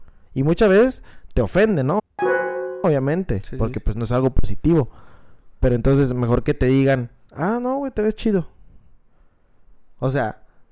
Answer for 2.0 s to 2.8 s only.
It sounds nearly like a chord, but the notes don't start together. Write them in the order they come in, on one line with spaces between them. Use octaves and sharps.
G#5 F#4 B4 C5